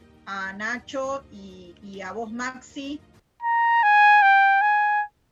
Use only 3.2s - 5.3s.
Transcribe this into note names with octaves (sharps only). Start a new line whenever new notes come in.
A#5
G#5
G5
G#5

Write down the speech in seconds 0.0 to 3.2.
a Nacho y, a vos Maxi